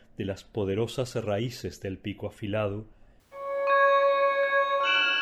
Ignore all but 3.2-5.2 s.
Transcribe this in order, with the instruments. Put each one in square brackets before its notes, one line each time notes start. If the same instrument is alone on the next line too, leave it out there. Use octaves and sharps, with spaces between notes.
[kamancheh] C#5
[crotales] C#6 G#6
G#6
[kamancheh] F6 F#6 [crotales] D7 E7 F#7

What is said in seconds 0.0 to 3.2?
de las poderosas raíces del pico afilado